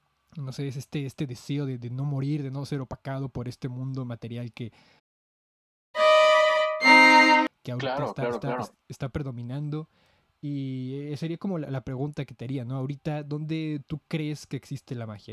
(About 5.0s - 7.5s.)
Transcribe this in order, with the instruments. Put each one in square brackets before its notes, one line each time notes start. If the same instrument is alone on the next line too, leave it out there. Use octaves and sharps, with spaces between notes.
[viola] D5 [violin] D#5 B5
[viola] C4 D#4 [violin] A#5 C7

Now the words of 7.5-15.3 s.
que ahorita está, predominando. Y eh, sería como la, pregunta que te haría, ¿no? Ahorita, ¿dónde tú crees que existe la magia?